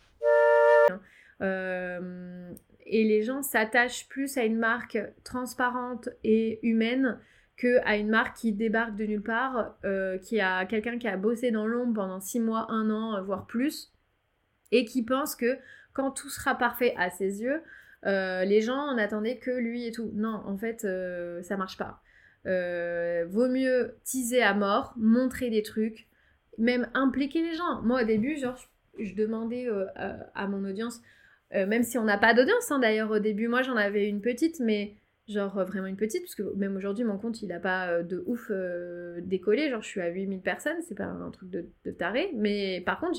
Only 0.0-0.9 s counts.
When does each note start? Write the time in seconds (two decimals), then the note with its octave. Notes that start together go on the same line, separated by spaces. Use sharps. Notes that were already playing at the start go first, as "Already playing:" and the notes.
0.22 A#4 D5